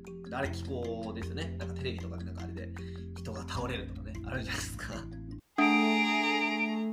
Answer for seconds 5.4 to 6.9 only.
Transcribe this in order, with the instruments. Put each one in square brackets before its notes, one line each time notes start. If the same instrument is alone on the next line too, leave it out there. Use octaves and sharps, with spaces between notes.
[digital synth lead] A3 [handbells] D4 F#5 D#6 [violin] G#4 A#5 [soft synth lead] D7